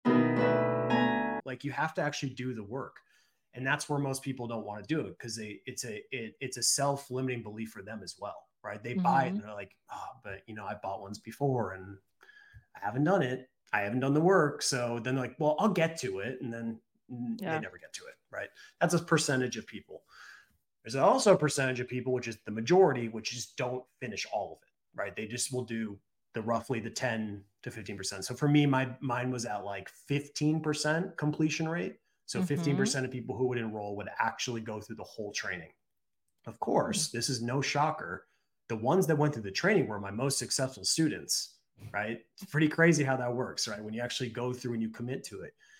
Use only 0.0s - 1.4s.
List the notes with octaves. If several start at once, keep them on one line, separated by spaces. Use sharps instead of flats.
B2 D#3 B3 D#4 E4
D2 B4 E5
A3 B3 G#5 A#5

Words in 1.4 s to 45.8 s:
Like you have to actually do the work. And that's where most people don't want to do it because they it's a it, it's a self-limiting belief for them as well. Right. They mm-hmm. buy it and they're like, oh, but you know, I bought ones before and I haven't done it. I haven't done the work. So then they're like, well, I'll get to it. And then yeah. they never get to it, right? That's a percentage of people. There's also a percentage of people, which is the majority, which just don't finish all of it, right? They just will do the roughly the 10 to 15%. So for me, my mine was at like 15% completion rate. So mm-hmm. 15% of people who would enroll would actually go through the whole training. Of course, mm-hmm. this is no shocker. The ones that went through the training were my most successful students, right? It's pretty crazy how that works, right? When you actually go through and you commit to it.